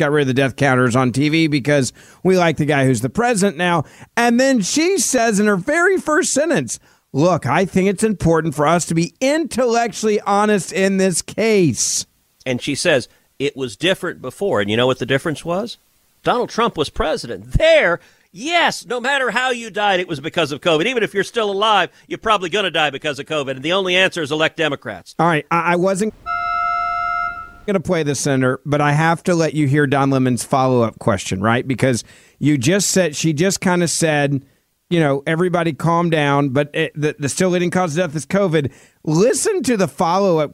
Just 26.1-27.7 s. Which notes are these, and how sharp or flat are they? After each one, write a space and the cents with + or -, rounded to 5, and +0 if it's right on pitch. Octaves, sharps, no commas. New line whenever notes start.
F5 +0 E6 +0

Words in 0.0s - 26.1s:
got rid of the death counters on TV because we like the guy who's the president now. And then she says in her very first sentence, Look, I think it's important for us to be intellectually honest in this case. And she says, it was different before. And you know what the difference was? Donald Trump was president. There, yes, no matter how you died, it was because of COVID. Even if you're still alive, you're probably going to die because of COVID. And the only answer is elect Democrats. All right. I, I wasn't